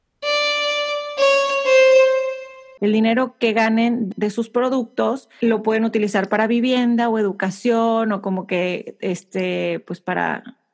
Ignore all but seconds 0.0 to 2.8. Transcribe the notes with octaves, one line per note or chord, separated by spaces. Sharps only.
D5
C#5
C5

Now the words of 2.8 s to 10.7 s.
el dinero que ganen de sus productos lo pueden utilizar para vivienda o educación o como que este, pues para